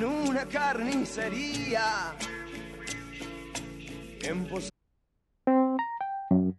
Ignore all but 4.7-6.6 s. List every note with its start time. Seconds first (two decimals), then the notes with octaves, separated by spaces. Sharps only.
5.47 C4
5.79 A#5
6.01 G5
6.31 F#2